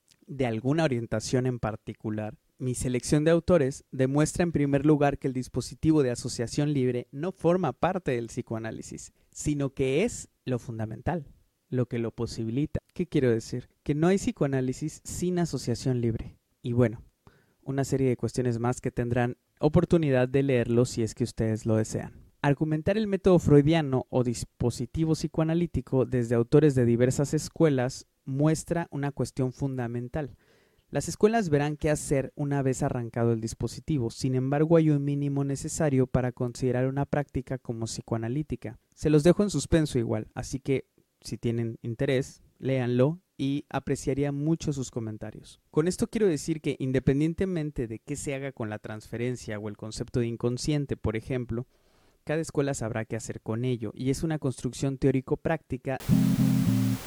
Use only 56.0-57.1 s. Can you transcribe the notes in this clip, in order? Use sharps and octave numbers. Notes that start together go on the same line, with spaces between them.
C3 F3 G#3 C4
C3 F3 G#3 C4
A#2 G3 C4